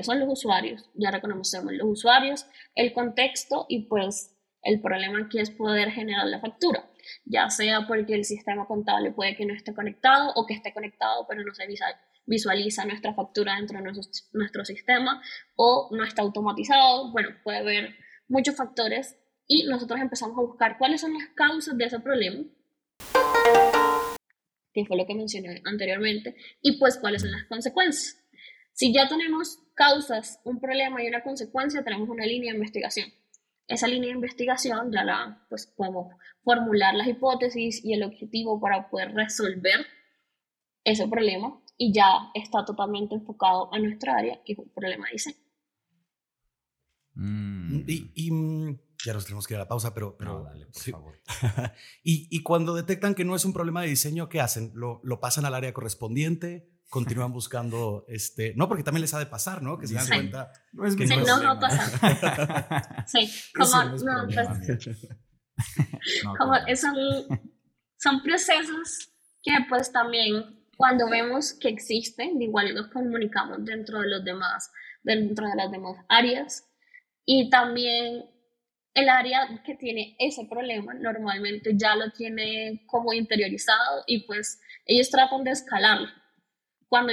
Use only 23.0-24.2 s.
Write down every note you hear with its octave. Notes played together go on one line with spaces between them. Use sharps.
D3 C5
A#4
A#3
G4
D3 A#4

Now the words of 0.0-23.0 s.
son los usuarios, ya reconocemos los usuarios, el contexto y pues el problema aquí es poder generar la factura ya sea porque el sistema contable puede que no esté conectado o que esté conectado pero no se visualiza nuestra factura dentro de nuestro, sistema o no está automatizado. Bueno, puede haber muchos factores y nosotros empezamos a buscar cuáles son las causas de ese problema,